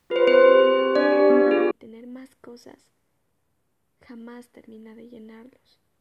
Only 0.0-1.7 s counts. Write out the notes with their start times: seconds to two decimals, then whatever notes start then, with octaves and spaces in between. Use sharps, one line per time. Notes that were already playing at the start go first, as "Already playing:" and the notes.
0.10 F4 G#4 B4
0.16 C5
0.27 C4 C5
0.44 G4
0.61 C4
0.79 G4
0.95 D4 D5
1.12 G4
1.30 B3
1.47 F4 G#4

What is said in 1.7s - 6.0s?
tener más cosas jamás termina de llenarlos